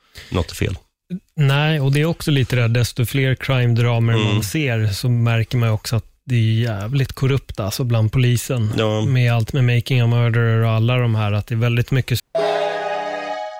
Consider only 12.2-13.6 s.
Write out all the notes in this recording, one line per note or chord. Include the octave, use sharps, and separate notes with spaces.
G2 E3 G#4 D#5 E5 F#5 G#5